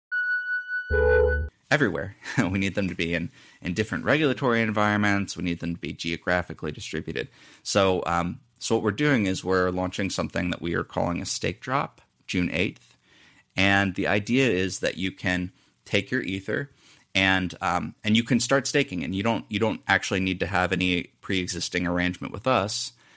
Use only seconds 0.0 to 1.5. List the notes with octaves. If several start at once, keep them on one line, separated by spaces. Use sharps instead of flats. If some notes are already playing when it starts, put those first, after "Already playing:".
F#6
D2 G#4 A4 B4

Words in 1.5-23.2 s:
everywhere. we need them to be in in different regulatory environments. We need them to be geographically distributed. So um, so what we're doing is we're launching something that we are calling a stake drop June eighth. And the idea is that you can take your ether and um, and you can start staking, and you don't you don't actually need to have any pre-existing arrangement with us.